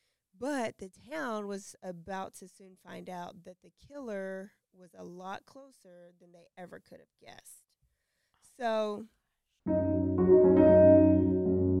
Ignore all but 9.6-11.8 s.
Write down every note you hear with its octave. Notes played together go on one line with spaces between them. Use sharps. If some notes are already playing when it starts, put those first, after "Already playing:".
F#2 D#4
F#3
F#3 F#4
D#4
F#2 C#4
D#4
F#2
F#3
F#3
F#2